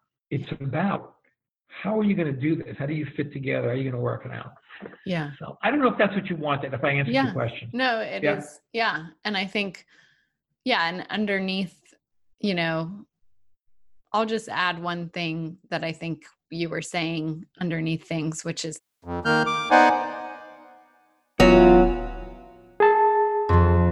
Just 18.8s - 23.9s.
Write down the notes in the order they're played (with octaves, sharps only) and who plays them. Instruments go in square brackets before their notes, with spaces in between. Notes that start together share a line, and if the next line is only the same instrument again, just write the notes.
[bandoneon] F2
D#3 A#3 F6 G6
D6
B3 D#4 C5 D5 F#5 G#5
[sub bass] D#1 [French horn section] E3 F4 [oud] F#3 [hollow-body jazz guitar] B3 C#4 F#4
[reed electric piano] G#4 A5
[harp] F2 F3